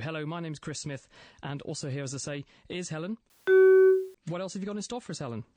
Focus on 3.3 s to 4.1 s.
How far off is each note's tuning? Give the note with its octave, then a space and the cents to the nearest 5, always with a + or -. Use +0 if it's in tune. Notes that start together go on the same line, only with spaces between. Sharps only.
F#4 +40